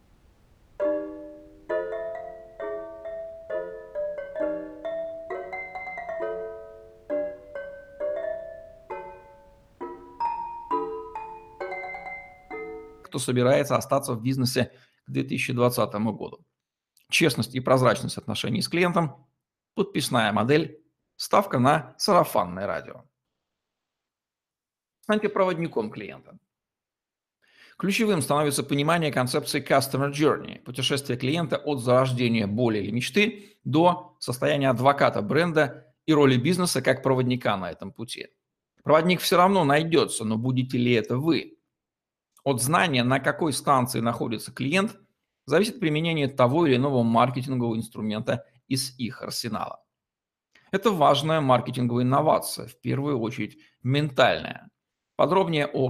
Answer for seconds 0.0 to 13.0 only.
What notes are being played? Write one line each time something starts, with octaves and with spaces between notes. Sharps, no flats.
D#4 G4 B4 D5
F4 A4 C5 D#5
E5
F5
E4 G#4 C#5 E5
E5
F4 A4 C5 D#5
D5
C#5
D#5
D#4 G4 B4 D5
E5
F#4 A#4 C#5 F5
F#5
F#5
F#5
F5
E5
F4 A4 C#5
D4 F#4 B4 D5
C#5
E4 G4 C5 D5
E5
D#5
F#4 A#4 C#5 A5
C#4 F4 A#4
A#5
A5
D4 F4 A4 B5
A5
F#4 A#4 C#5 G5
F#5
F#5
G5
F#5
C#4 E4 A4 F#5